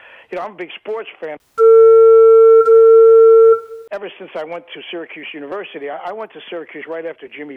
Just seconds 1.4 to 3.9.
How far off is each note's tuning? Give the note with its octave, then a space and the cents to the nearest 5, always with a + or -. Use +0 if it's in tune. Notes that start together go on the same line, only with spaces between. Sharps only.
A4 +40
A4 +45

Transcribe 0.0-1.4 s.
you know, I'm a big sports fan.